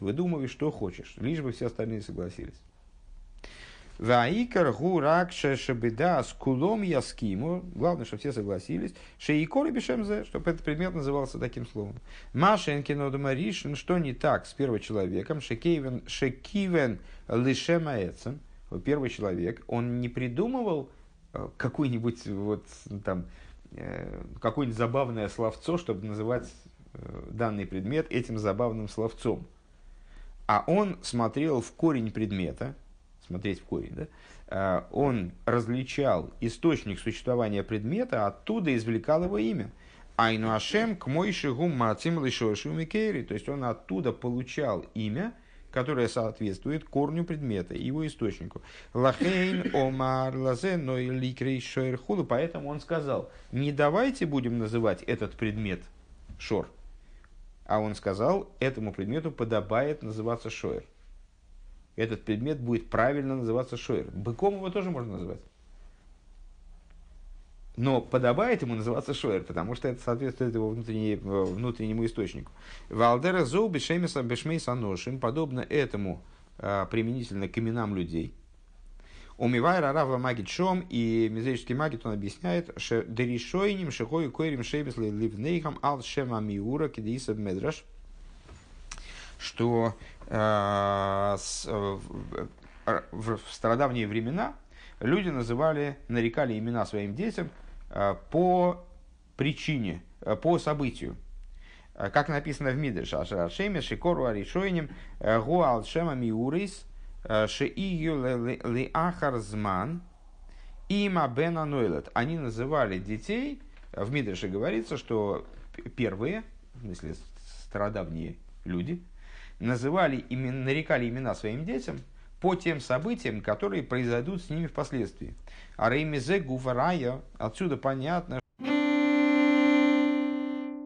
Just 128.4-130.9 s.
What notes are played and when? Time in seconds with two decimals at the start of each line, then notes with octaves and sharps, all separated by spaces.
128.61 C4 D4